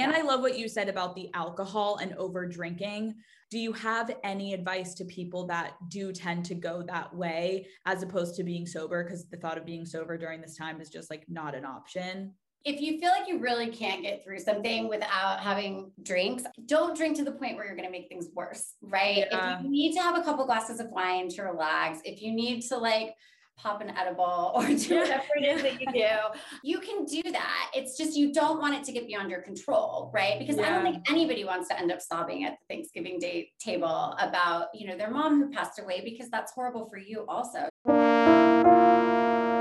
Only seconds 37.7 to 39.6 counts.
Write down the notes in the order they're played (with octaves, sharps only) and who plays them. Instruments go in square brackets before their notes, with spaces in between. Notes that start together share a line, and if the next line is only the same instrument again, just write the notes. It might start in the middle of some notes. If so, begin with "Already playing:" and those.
[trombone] A#3 [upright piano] D4
[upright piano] E4
[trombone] A#3 [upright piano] F4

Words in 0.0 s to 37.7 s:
And I love what you said about the alcohol and over drinking. Do you have any advice to people that do tend to go that way as opposed to being sober? Because the thought of being sober during this time is just like not an option. If you feel like you really can't get through something without having drinks, don't drink to the point where you're going to make things worse, right? Yeah. If you need to have a couple glasses of wine to relax, if you need to like pop an edible or do whatever it is that you do. You can do that. It's just you don't want it to get beyond your control, right? Because yeah. I don't think anybody wants to end up sobbing at the Thanksgiving Day table about, you know, their mom who passed away because that's horrible for you also.